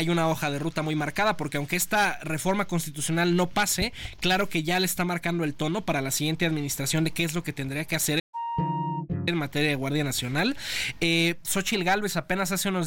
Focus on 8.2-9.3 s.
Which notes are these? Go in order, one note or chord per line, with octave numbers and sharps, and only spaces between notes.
A#5
D3 E3 F3
G2 C#3 F3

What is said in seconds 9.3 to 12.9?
en materia de Guardia Nacional. Eh, Xochitl Galvez apenas hace unos